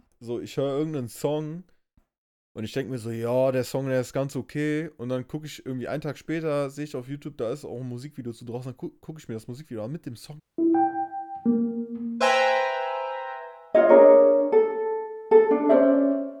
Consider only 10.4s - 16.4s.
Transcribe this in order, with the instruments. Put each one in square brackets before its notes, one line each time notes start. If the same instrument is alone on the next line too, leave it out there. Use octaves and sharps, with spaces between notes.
[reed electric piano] E4
G5
A#3
[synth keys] B4 C5 E5 G5 G#5 A#5
[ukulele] F4 C#5 D#5
D4 G#4 A#4 C#5
A4
A4
D4
C#4 C5 D5 E5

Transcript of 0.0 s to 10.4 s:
so ich höre irgendeinen Song und ich denke mir so, ja, der Song, der ist ganz okay. Und dann gucke ich irgendwie einen Tag später, sehe ich auf YouTube, da ist auch ein Musikvideo zu draußen, dann gucke guck ich mir das Musikvideo an mit dem Song,